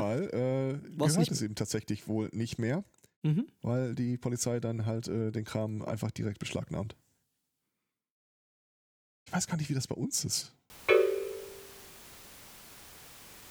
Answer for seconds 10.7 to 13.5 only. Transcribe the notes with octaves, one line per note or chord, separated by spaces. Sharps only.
F#4 G4 A4 B4 C#5 D5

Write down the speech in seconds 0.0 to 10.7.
Fall äh, War's gehört es eben tatsächlich wohl nicht mehr, Mhm. weil die Polizei dann halt äh, den Kram einfach direkt beschlagnahmt. Ich weiß gar nicht, wie das bei uns ist.